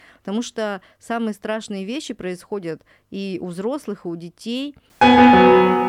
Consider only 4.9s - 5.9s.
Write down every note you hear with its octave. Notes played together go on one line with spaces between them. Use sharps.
B3 G#5
B3
F#3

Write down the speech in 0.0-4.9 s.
Потому что самые страшные вещи происходят и у взрослых, и у детей